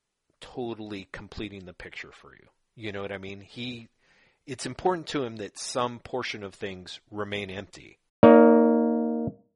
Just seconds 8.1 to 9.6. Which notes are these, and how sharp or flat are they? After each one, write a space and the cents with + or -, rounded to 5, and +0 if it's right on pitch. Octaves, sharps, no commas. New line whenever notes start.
A#3 +0 D#4 +0 C#5 +40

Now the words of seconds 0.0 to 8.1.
totally completing the picture for you. You know what I mean? He it's important to him that some portion of things remain empty.